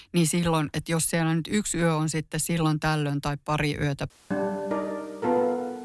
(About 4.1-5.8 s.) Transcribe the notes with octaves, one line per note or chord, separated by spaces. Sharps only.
G3 D4
D#4 A#4 D5
B3 F4 A4 A#4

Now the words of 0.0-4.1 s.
niin silloin, että jos siellä nyt yksi yö on sitten silloin tällöin tai pari yötä